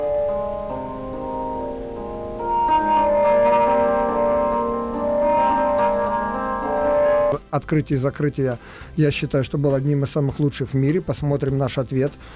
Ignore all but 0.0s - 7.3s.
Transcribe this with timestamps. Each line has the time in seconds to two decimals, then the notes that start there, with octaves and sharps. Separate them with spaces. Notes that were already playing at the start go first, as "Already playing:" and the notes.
Already playing: D3 G#4
0.28 G#3
0.70 C3
1.13 D#3
1.54 A#2
1.96 G#3
2.39 F3 A#4
2.68 D#4
2.81 G#3
2.96 D4
3.24 G3 A#3
3.45 A#3
3.66 G3 C4
3.88 C4
4.08 D3 D4
4.31 C4
4.52 G#3 A#3
4.72 C4
4.93 G#3 D4
5.22 D#4
5.36 G#3 C4
5.50 D4
5.78 G#3 A#3
6.06 A#3
6.20 G#3
6.34 C4
6.62 D3 C4
6.77 C4
6.85 D4
7.05 D3 G#4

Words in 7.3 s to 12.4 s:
открытие и закрытие, я считаю, что был одним из самых лучших в мире. Посмотрим наш ответ